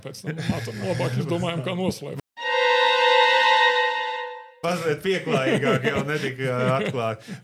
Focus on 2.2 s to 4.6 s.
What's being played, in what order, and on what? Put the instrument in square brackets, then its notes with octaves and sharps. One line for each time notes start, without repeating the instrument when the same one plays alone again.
[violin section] B4 C5 A5 A#5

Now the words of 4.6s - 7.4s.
Mazliet pieklājīgāk jau netika atklāti.